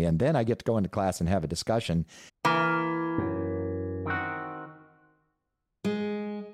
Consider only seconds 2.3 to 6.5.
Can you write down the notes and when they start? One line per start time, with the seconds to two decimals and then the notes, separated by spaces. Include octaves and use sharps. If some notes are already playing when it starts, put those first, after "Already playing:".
2.45 E3 A#3 A#4
3.18 F#2
4.06 D#3 C4 F#4
5.84 G#3